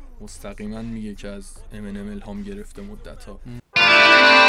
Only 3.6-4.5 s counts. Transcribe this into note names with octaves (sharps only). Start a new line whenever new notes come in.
A3 D4 F4 G4 B4
E4
E4
C4
C4